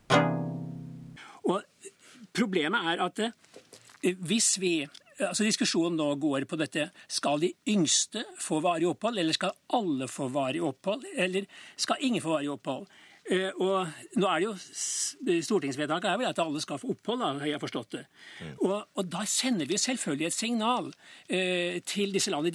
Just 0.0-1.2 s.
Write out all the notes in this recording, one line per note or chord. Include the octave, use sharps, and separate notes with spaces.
C3 E3 A#3 B3 D4 G#4